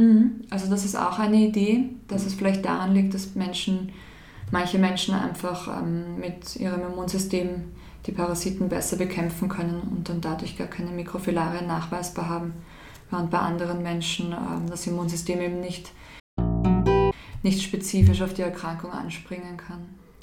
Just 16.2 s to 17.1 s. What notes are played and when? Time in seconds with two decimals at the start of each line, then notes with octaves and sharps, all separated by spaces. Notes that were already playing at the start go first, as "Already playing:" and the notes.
16.38 A#1
16.64 F#3
16.86 G4 B4